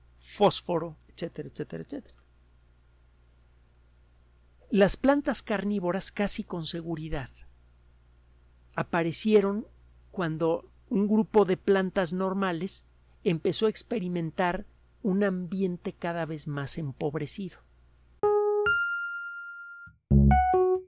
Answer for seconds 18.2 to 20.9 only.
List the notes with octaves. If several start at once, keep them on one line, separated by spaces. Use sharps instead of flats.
G#4
F6
C#2
F#5
F#4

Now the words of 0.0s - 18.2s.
fósforo, etcétera, etcétera, etcétera. Las plantas carnívoras casi con seguridad aparecieron cuando un grupo de plantas normales empezó a experimentar un ambiente cada vez más empobrecido.